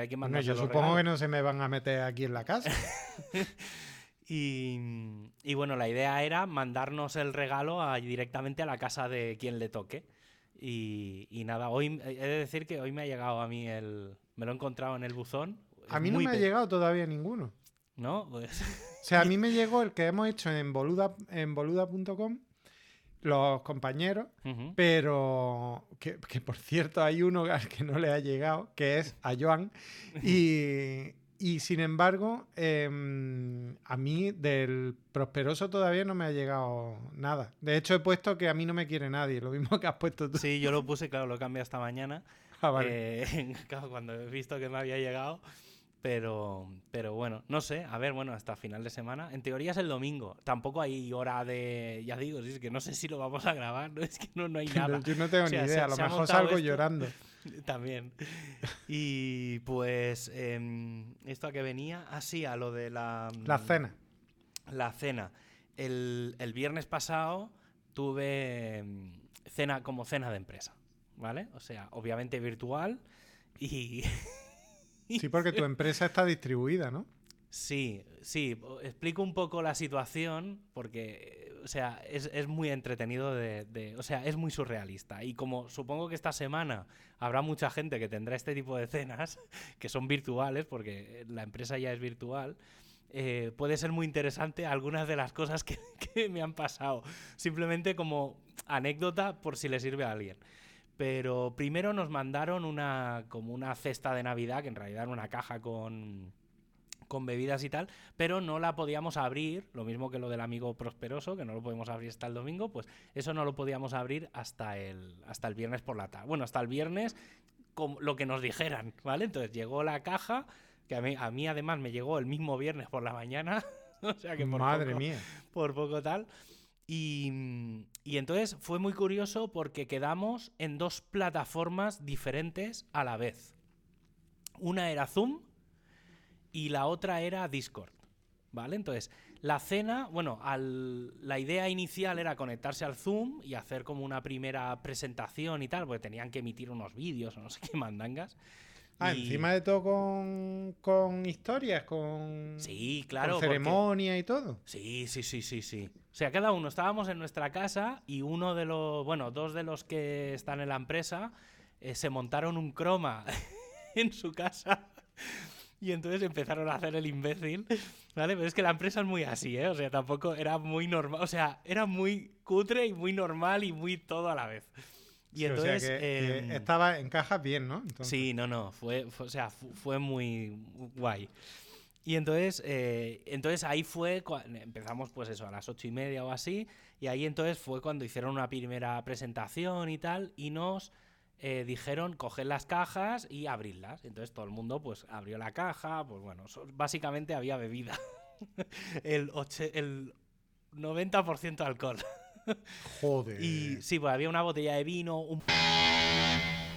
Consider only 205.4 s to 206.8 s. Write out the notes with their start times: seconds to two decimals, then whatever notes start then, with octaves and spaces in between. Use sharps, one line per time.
205.49 E2 G#4